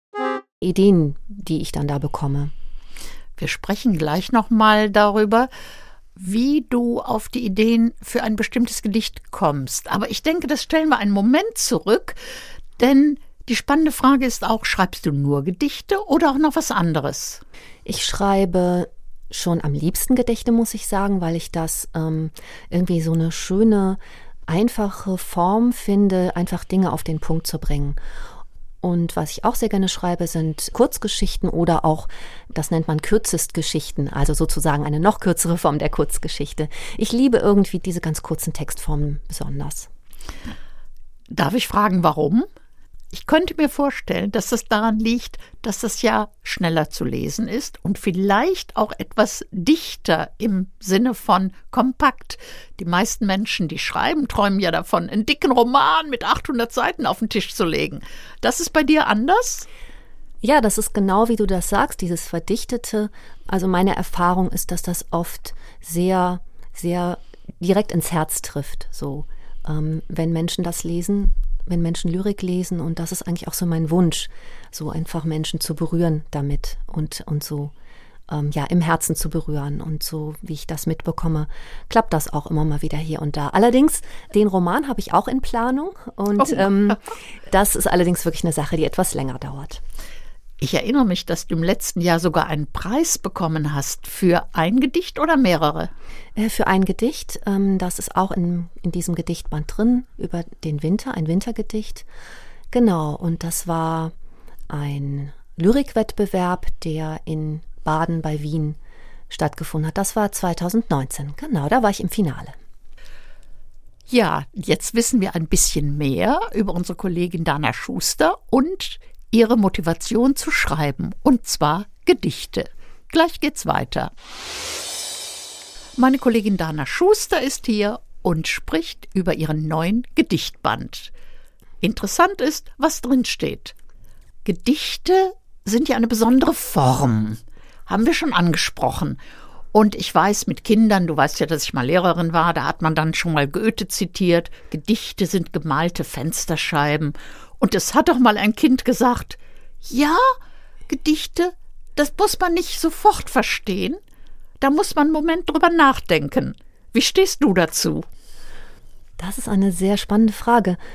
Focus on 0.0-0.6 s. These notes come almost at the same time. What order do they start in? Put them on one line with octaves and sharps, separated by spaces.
G#4 C4 G4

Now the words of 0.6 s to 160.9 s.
Ideen, die ich dann da bekomme. Wir sprechen gleich noch mal darüber, wie du auf die Ideen für ein bestimmtes Gedicht kommst. Aber ich denke, das stellen wir einen Moment zurück, denn die spannende Frage ist auch, schreibst du nur Gedichte oder auch noch was anderes? Ich schreibe schon am liebsten Gedichte, muss ich sagen, weil ich das ähm, irgendwie so eine schöne, einfache Form finde, einfach Dinge auf den Punkt zu bringen. Und was ich auch sehr gerne schreibe, sind Kurzgeschichten oder auch, das nennt man Kürzestgeschichten, also sozusagen eine noch kürzere Form der Kurzgeschichte. Ich liebe irgendwie diese ganz kurzen Textformen besonders. Darf ich fragen, warum? Ich könnte mir vorstellen, dass das daran liegt, dass das ja schneller zu lesen ist und vielleicht auch etwas dichter im Sinne von kompakt. Die meisten Menschen, die schreiben, träumen ja davon, einen dicken Roman mit 800 Seiten auf den Tisch zu legen. Das ist bei dir anders? Ja, das ist genau wie du das sagst, dieses Verdichtete. Also meine Erfahrung ist, dass das oft sehr, sehr direkt ins Herz trifft. So, ähm, wenn Menschen das lesen, wenn Menschen Lyrik lesen und das ist eigentlich auch so mein Wunsch, so einfach Menschen zu berühren damit und, und so ähm, ja im Herzen zu berühren und so wie ich das mitbekomme, klappt das auch immer mal wieder hier und da. Allerdings den Roman habe ich auch in Planung und oh. ähm, das ist allerdings wirklich eine Sache, die etwas länger dauert. Ich erinnere mich, dass du im letzten Jahr sogar einen Preis bekommen hast für ein Gedicht oder mehrere? Äh, für ein Gedicht. Ähm, das ist auch in, in diesem Gedichtband drin, über den Winter, ein Wintergedicht. Genau, und das war ein Lyrikwettbewerb, der in Baden bei Wien stattgefunden hat. Das war 2019. Genau, da war ich im Finale. Ja, jetzt wissen wir ein bisschen mehr über unsere Kollegin Dana Schuster und ihre Motivation zu schreiben, und zwar Gedichte. Gleich geht's weiter. Meine Kollegin Dana Schuster ist hier und spricht über ihren neuen Gedichtband. Interessant ist, was drin steht. Gedichte sind ja eine besondere Form. Haben wir schon angesprochen. Und ich weiß mit Kindern, du weißt ja, dass ich mal Lehrerin war, da hat man dann schon mal Goethe zitiert, Gedichte sind gemalte Fensterscheiben. Und es hat doch mal ein Kind gesagt, ja, Gedichte, das muss man nicht sofort verstehen. Da muss man einen Moment drüber nachdenken. Wie stehst du dazu? Das ist eine sehr spannende Frage.